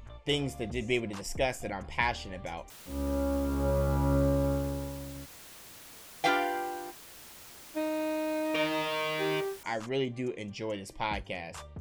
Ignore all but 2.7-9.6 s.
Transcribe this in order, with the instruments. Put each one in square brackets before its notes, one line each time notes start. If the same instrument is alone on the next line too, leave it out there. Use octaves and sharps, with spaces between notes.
[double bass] C#2 C#3
[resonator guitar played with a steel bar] D4 F4 G4 B4 F5 G5
[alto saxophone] D#4
[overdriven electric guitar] A#4 D#5
[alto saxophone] G4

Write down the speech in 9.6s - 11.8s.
I really do enjoy this podcast.